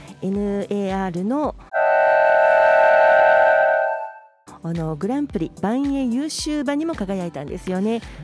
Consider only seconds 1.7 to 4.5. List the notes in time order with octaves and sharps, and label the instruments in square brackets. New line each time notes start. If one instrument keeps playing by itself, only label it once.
[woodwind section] C#5 D#5 E5 F#5 G5 A5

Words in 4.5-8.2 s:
あのグランプリ万栄優秀馬にも輝いたんですよね。